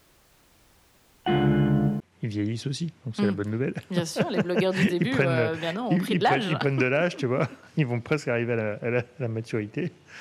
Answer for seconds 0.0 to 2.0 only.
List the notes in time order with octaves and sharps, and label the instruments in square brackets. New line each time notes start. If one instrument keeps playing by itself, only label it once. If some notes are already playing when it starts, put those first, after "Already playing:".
[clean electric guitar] C#2 D3 G#3 F4 F#5